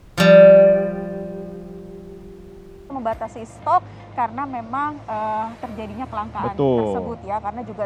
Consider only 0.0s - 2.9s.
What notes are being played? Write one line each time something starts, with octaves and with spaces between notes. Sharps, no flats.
F3 G3